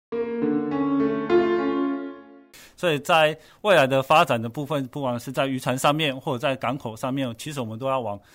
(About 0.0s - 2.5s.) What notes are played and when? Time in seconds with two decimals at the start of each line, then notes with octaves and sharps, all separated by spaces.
0.12 A#3
0.42 D3
0.71 C#4
1.00 A3
1.29 A3 F4
1.58 C#4